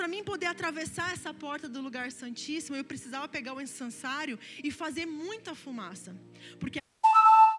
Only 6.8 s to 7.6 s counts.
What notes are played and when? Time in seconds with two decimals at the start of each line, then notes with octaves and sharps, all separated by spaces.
7.04 A5
7.14 E6
7.25 A5